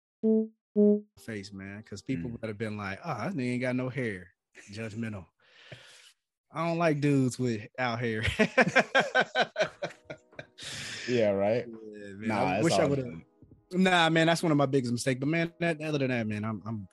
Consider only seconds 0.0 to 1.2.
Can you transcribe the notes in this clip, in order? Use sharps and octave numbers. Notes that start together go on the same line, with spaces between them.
A3
G#3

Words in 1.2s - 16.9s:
face, man. Because people Mm. would have been like, "Ah, nigga ain't got no hair." Judgmental. I don't like dudes with out hair. Yeah, right. Yeah, man. Nah, I wish I would have. Nah, man, that's one of my biggest mistakes. But man, that, other than that, man, I'm I'm